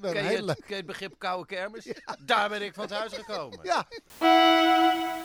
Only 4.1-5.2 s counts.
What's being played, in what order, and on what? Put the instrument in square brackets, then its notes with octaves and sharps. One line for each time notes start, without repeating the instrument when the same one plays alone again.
[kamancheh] E4 F#5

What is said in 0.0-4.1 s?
We je, het, ken je het begrip koude kermis? Daar ben ik van het huis gekomen. Ja,